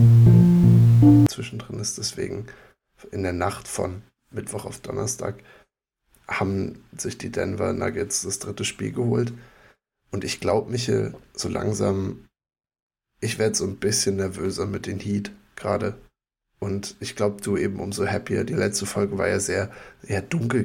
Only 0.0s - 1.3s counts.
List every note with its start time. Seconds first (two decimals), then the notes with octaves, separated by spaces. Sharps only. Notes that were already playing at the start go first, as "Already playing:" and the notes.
Already playing: A#2
0.26 F3
0.63 A#2
1.02 D4